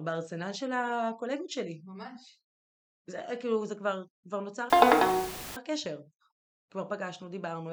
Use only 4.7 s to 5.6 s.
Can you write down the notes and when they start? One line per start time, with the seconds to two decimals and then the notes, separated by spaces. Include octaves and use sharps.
4.73 F4
4.82 B3
4.92 D#3
5.01 F#3